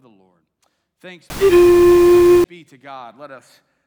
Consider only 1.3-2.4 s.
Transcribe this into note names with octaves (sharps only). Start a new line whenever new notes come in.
G4
F4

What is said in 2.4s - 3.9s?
be to God. Let us